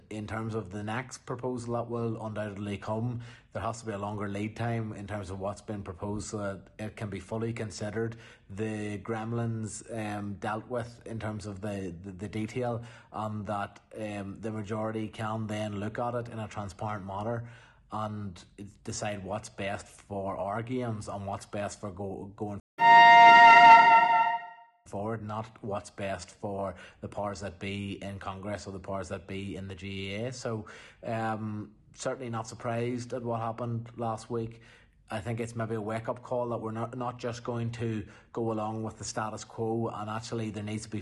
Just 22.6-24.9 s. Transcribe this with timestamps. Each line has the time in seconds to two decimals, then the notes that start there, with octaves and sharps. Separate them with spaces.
22.81 F5 A#5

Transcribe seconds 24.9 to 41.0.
forward, not what's best for the powers that be in Congress or the powers that be in the GAA. So, um, certainly not surprised at what happened last week. I think it's maybe a wake up call that we're not, not just going to go along with the status quo and actually there needs to be